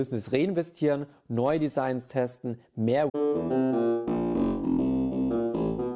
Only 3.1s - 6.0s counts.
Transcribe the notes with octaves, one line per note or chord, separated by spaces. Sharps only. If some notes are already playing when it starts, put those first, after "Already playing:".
D3
E2
C3
A#2
A#1
F#1
F1
C2
C2
A#2
A1
B2